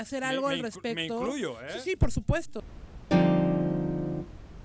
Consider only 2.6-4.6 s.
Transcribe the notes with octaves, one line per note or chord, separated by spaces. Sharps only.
D3 F3 G3 C4 D#4 D5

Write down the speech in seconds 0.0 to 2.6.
hacer algo me al respecto. me incluyo, ¿eh? Sí, sí, por supuesto.